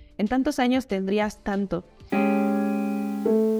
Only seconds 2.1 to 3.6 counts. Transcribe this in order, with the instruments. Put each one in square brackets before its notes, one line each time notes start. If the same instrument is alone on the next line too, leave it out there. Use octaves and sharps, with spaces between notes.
[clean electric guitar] G#3 C#4 G4
[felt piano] A3